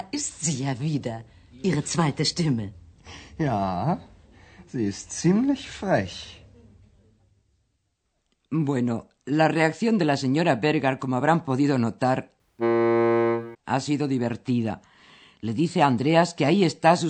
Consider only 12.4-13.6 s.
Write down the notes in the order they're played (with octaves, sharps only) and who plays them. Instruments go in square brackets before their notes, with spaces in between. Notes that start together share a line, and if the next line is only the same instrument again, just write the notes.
[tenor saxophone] A#2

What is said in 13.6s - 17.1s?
ha sido divertida. Le dice a Andreas que ahí está su